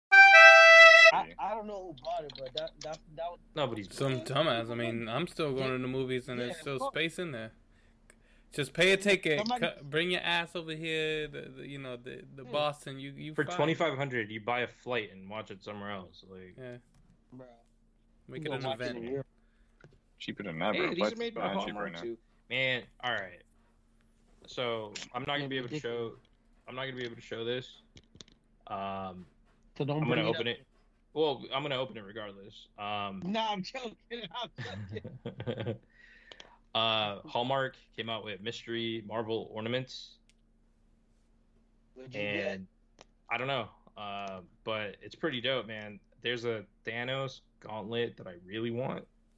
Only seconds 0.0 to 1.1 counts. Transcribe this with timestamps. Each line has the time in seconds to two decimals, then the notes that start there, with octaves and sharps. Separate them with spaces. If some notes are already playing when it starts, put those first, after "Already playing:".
0.12 G5
0.34 E5